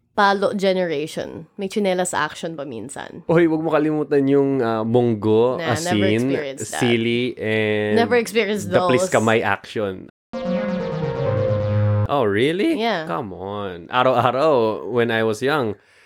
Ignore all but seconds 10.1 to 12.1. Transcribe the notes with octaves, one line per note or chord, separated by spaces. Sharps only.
A#3 C5
F#3
G#3
F#3
F3 A#4
D#3
C#3 A#4
C3 C#5
G#2 C5
A#2
G#2
G#2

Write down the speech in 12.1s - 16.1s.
Oh, really? Yeah. Come on. Araw-araw, when I was young,